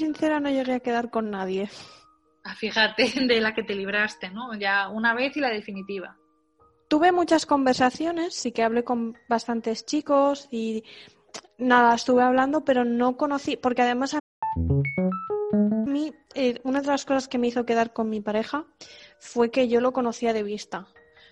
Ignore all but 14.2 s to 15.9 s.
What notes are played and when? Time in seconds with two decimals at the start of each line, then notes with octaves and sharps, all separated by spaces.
14.42 A5
14.56 E2
14.70 C#3
14.85 C#7
14.98 F#3
15.12 E6
15.30 G#4
15.53 G#3
15.71 A3